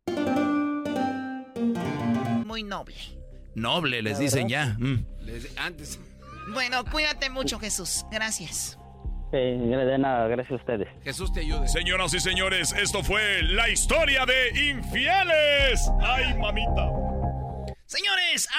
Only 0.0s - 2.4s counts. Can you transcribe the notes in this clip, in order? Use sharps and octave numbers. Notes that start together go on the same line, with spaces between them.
F4
D4
C4
D4
D4
C4
A#3
F3
C3
D3
A#2
C3
A#2